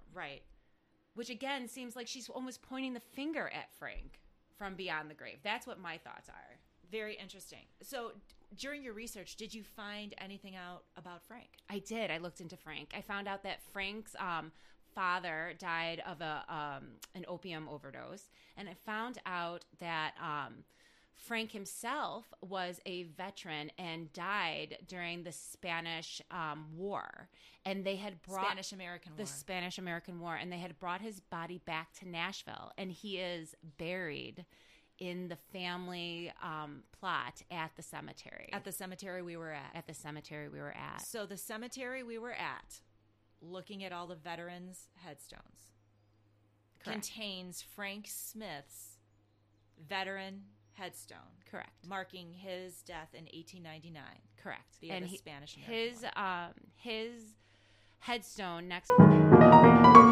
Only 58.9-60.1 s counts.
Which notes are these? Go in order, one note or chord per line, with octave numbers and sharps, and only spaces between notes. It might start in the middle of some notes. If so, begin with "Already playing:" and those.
Already playing: B4
F#2 D#3 G#3
E2 B2 A#3
D#5
A#5
E2 B2 A#3
B5
A#3 C#6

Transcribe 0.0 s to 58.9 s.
right. Which again seems like she's almost pointing the finger at Frank from beyond the grave. That's what my thoughts are. Very interesting. So, d- during your research, did you find anything out about Frank? I did. I looked into Frank. I found out that Frank's um, father died of a um, an opium overdose, and I found out that um, Frank himself was a veteran and died during the Spanish um, War, and they had brought Spanish American the Spanish American War, and they had brought his body back to Nashville, and he is buried in the family um, plot at the cemetery. At the cemetery we were at. at the cemetery we were at. So, the cemetery we were at, looking at all the veterans' headstones, Correct. contains Frank Smith's veteran headstone, Correct. marking his death in 1899. Correct. The Spanish American his um his headstone next